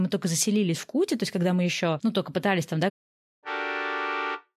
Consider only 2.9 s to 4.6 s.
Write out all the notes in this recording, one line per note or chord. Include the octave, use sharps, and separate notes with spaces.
D4 F#4 G4 A4 A#4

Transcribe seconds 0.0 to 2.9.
мы только заселились в Куте, то есть когда мы еще, ну, только пытались там, да,